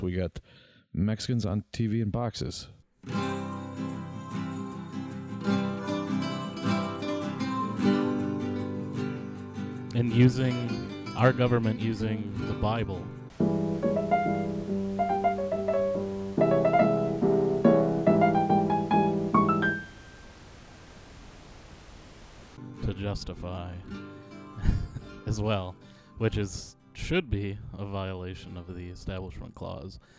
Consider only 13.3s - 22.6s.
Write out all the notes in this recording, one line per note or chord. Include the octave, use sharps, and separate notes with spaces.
G2 E3 G#3
G2 E3 G#3 C#5
E5
F5
G2 E3 G#3
G2 G3
F5
G2 G3 G5
F5
C#5
G2 G3 E5
E5
C#5
G2 G3
C2 C3 E3 G#3 E5
C#5
E5
F5
C2 C3 E3 G#3 E5
C2 C3 E3 G#3
C2 C3 E3 G#3 C#5
G#2 E3 G3 E5
F5
G5
G#2 E3 G3 G5
G#5
G#2 E3 G3 G#5
G#2 E3 G3 C#6
E6
G6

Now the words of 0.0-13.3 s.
We got Mexicans on TV in boxes. And using our government using the Bible